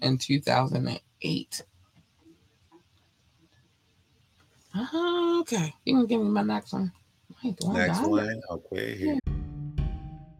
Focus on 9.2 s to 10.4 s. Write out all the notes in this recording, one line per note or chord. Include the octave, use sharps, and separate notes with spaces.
D3
D#3